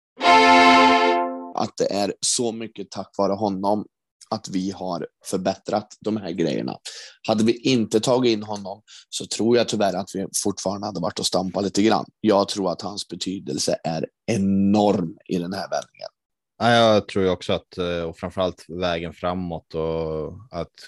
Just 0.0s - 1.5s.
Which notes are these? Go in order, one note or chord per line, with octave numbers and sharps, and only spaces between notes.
C4 F4 A4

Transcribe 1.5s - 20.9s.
att det är så mycket tack vare honom att vi har förbättrat de här grejerna. Hade vi inte tagit in honom så tror jag tyvärr att vi fortfarande hade varit och stampat lite grann. Jag tror att hans betydelse är enorm i den här vändningen. jag tror också att, eh, och framförallt vägen framåt och att